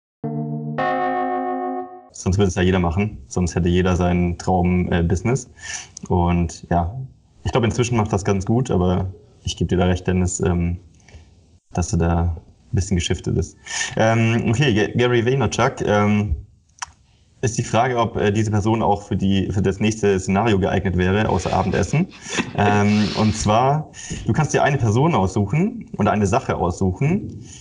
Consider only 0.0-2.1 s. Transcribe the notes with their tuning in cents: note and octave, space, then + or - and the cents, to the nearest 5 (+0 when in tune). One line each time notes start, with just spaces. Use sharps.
D3 +15 A#3 -30
C4 +0 F#4 -20 D#5 +0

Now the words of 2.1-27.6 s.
Sonst würde es ja jeder machen. Sonst hätte jeder sein Traum-Business. Äh, und ja, ich glaube, inzwischen macht das ganz gut, aber ich gebe dir da recht, Dennis, ähm, dass du da bisschen geschiftet ist. Ähm, okay, Gary Vaynerchuk. Ähm, ist die Frage, ob äh, diese Person auch für, die, für das nächste Szenario geeignet wäre, außer Abendessen. Ähm, und zwar, du kannst dir eine Person aussuchen oder eine Sache aussuchen,